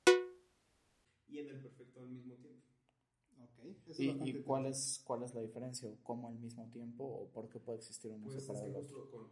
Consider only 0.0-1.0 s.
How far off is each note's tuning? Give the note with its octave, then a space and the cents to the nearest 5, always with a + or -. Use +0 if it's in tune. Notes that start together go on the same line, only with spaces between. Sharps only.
F#4 -25 B4 -10 B5 +40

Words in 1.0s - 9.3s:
y en el perfecto al mismo tiempo. Okay. ¿Y, ¿Y, cuál, es, cuál es la diferencia? ¿Cómo al mismo tiempo o por qué puede existir uno pues separado del otro?